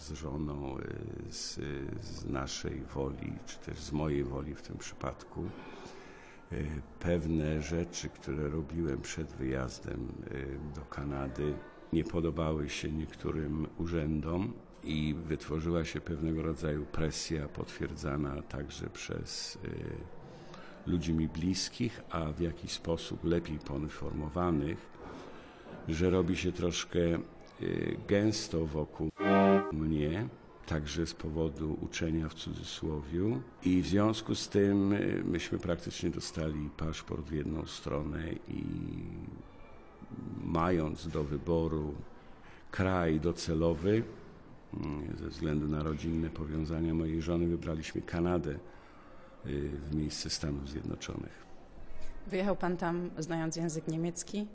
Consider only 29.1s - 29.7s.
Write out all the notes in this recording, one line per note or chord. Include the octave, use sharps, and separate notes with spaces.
G2 D#4 G4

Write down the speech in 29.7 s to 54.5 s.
mnie, także z powodu uczenia w cudzysłowiu. I w związku z tym y, myśmy praktycznie dostali paszport w jedną stronę i mając do wyboru kraj docelowy, mm, ze względu na rodzinne powiązania mojej żony, wybraliśmy Kanadę y, w miejsce Stanów Zjednoczonych. Wyjechał Pan tam znając język niemiecki